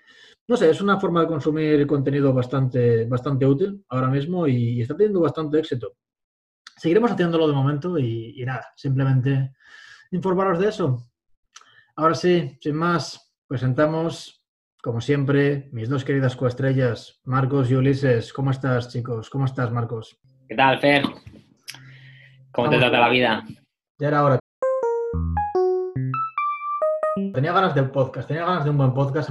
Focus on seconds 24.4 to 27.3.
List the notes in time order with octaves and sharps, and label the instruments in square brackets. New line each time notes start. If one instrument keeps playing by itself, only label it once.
[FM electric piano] C5
A#4
E2
G#5
F#4
C3
E6
D6
D#5
D#5
G3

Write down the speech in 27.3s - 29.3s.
Tenía ganas del podcast. Tenía ganas de un buen podcast.